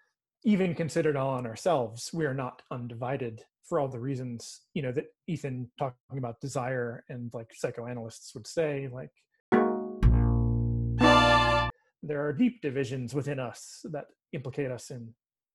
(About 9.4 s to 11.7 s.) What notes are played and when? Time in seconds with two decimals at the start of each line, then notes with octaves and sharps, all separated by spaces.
9.52 G#3 A#3 F#4
10.03 A#1
11.01 B3 D#4 F4 D5 A5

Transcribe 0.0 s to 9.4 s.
even considered all on ourselves, we are not undivided for all the reasons, you know, that Ethan talking about desire and like psychoanalysts would say, like